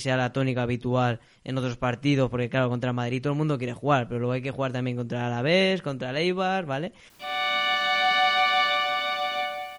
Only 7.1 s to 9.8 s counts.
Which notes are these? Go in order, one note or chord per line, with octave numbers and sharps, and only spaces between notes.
D5 F#5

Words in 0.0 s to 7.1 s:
sea la tónica habitual en otros partidos, porque claro, contra Madrid todo el mundo quiere jugar, pero luego hay que jugar también contra Alavés, contra el ¿vale?